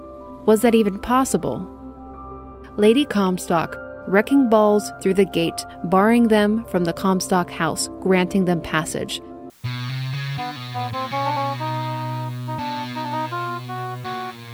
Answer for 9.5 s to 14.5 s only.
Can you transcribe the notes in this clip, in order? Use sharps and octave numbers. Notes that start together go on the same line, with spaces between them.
B2
C3
C#3
D3 B3
B2
A#2 B3
A#2 C4
B2 C#4
D4
C#4
D#4
D#4
B2 D4
D#4
D4
D#4
F4
F#4
A#2 F#4